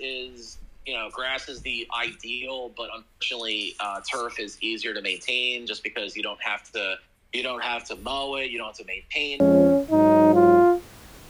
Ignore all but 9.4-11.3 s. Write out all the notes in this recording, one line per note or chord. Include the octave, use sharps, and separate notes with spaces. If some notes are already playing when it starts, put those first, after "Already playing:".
Already playing: F2 F3 G#3 C#4
G#2 F#3 D#4
F4